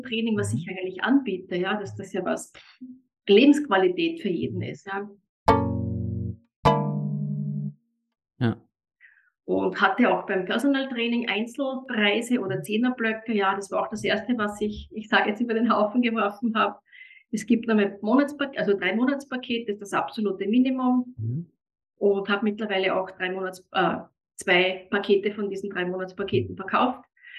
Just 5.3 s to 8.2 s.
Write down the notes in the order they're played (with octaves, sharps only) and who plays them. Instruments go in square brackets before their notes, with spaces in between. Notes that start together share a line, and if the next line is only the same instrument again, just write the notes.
[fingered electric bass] F#2 A#2 [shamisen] A#3 C#4 A4
[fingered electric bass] D3 G3 G#3 [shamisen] A#3 D4 E4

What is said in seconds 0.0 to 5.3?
Training, was Mhm. ich eigentlich anbiete, ja, dass das ja was Lebensqualität für jeden ist, ja.